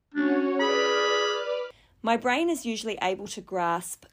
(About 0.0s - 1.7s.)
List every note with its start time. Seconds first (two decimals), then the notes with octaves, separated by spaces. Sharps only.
0.14 C#4 D4 F#4 C#5
0.60 G#4 B4 D5 B5 F6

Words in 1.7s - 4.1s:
My brain is usually able to grasp